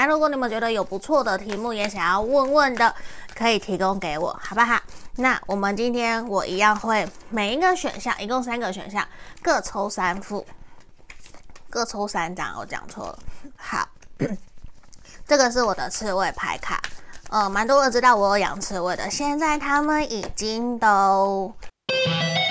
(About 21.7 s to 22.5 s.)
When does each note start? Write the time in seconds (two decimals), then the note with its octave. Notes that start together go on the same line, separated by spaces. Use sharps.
21.90 C5
22.07 E3
22.22 E5
22.37 F#5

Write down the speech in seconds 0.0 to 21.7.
那如果你们觉得有不错的题目也想要问问的，可以提供给我，好不好？那我们今天我一样会每一个选项，一共三个选项，各抽三副，各抽三张。我讲错了，好，这个是我的刺猬牌卡。呃，蛮多人知道我有养刺猬的，现在他们已经都